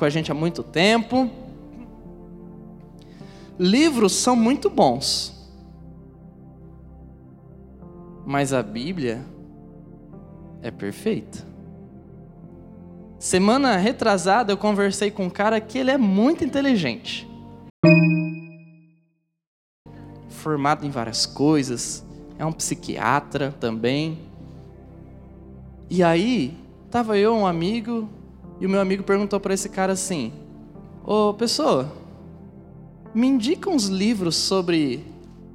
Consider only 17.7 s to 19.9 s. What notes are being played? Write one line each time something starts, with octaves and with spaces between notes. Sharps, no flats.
E3 D#4 D#7